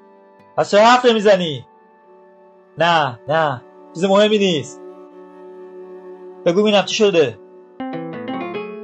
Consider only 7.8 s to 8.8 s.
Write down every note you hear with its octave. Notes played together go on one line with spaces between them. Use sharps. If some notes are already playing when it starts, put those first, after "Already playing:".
Already playing: C4
E3
A2 B3
C4
F#3
F4
A3 G#4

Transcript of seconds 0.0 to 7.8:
پس چه حرف می‌زنی نه نه چیز مهمی نیست. بگو بینم چی شده.